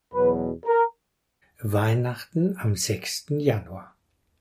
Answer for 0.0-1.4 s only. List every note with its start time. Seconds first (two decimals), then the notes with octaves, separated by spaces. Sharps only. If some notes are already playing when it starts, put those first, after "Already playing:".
0.13 E2 B2 F#3 B4
0.66 A#4